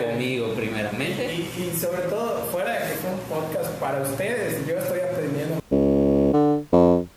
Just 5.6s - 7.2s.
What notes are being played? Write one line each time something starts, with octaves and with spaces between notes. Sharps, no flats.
C#2
D3
F2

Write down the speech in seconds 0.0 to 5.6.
conmigo primeramente. Y, sobre todo, fuera de que fue un podcast para ustedes, yo estoy aprendiendo